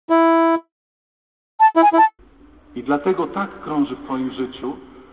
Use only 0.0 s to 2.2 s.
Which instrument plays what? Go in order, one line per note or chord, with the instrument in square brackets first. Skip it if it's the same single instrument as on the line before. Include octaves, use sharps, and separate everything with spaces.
[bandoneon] E4
[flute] A5
[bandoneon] E4
[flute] G#5
[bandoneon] E4
[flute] A5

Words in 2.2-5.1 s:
I dlatego tak krąży w Twoim życiu,